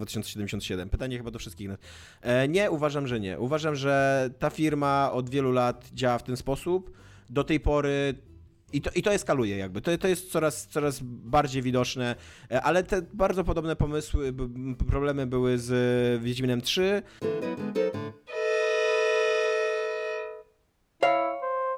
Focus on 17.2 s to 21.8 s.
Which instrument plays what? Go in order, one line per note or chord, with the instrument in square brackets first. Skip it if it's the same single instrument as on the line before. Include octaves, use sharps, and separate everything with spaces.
[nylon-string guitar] D3 E3 A#3 A4
F#3 B3 E4 B4 D#5
D3 G#3 B3
F#3 D#4 A4 A#4 C5
A2 D3
[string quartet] A4 B4 D#5
[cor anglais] E4 [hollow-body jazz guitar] C#5 F5
[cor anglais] C5